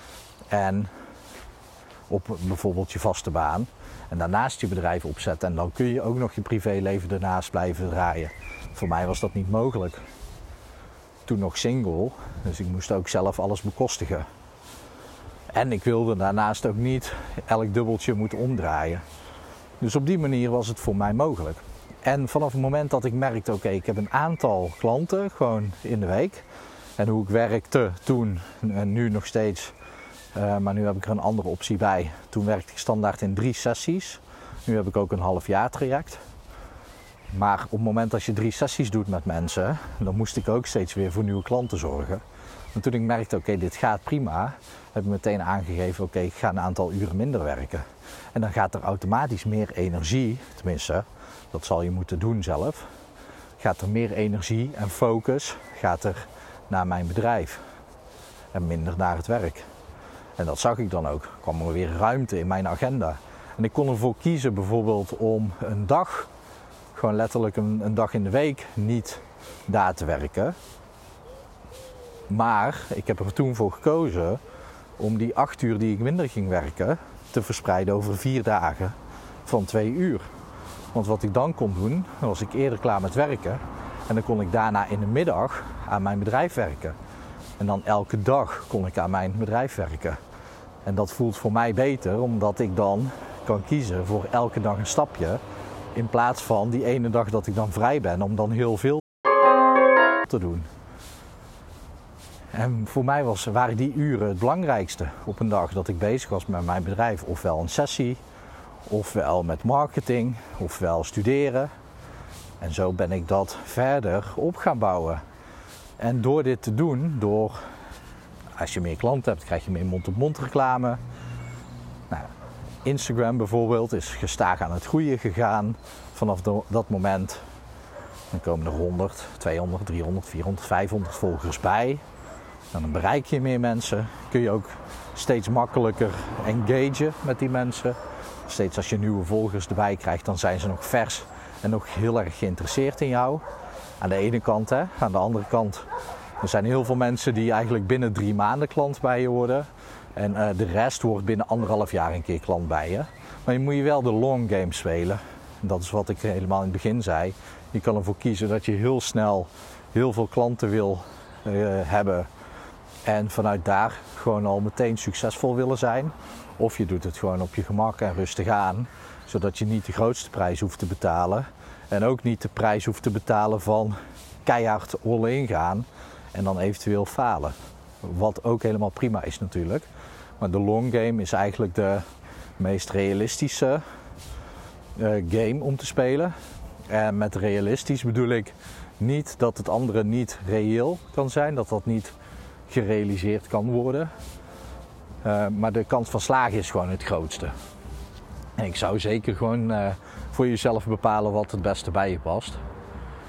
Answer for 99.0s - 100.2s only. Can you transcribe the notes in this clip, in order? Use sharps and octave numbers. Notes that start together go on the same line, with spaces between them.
G#4 C#5 D5 C6
C4 D#5
C5 C#5
E4 F5 A#5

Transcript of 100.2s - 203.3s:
te doen. En voor mij was, waren die uren het belangrijkste op een dag dat ik bezig was met mijn bedrijf. Ofwel een sessie, ofwel met marketing, ofwel studeren. En zo ben ik dat verder op gaan bouwen. En door dit te doen, door als je meer klanten hebt, krijg je meer mond-op-mond reclame. Nou, Instagram bijvoorbeeld is gestaag aan het groeien gegaan vanaf dat moment. Dan komen er 100, 200, 300, 400, 500 volgers bij. Dan bereik je meer mensen. Kun je ook steeds makkelijker engagen met die mensen. Steeds als je nieuwe volgers erbij krijgt, dan zijn ze nog vers en nog heel erg geïnteresseerd in jou. Aan de ene kant, hè. aan de andere kant Er zijn heel veel mensen die eigenlijk binnen drie maanden klant bij je worden. En uh, de rest wordt binnen anderhalf jaar een keer klant bij je. Maar je moet je wel de long game spelen. En dat is wat ik helemaal in het begin zei. Je kan ervoor kiezen dat je heel snel heel veel klanten wil uh, hebben. En vanuit daar gewoon al meteen succesvol willen zijn. Of je doet het gewoon op je gemak en rustig aan. Zodat je niet de grootste prijs hoeft te betalen. En ook niet de prijs hoeft te betalen van keihard all-in gaan. En dan eventueel falen. Wat ook helemaal prima is natuurlijk. Maar de long game is eigenlijk de meest realistische uh, game om te spelen. En met realistisch bedoel ik niet dat het andere niet reëel kan zijn, dat dat niet gerealiseerd kan worden. Uh, maar de kans van slagen is gewoon het grootste. En ik zou zeker gewoon uh, voor jezelf bepalen wat het beste bij je past.